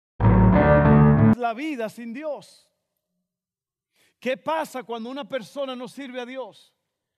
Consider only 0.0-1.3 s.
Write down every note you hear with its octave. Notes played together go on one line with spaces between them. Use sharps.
A1 A2 F#3
D2 D3 B3 D4
D2 D3 A3 D4
A2 A3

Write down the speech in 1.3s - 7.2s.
la vida sin Dios. ¿Qué pasa cuando una persona no sirve a Dios?